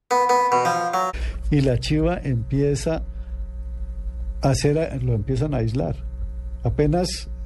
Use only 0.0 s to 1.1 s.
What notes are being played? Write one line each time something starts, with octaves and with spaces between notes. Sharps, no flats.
B3
B3
B2
F3
F#3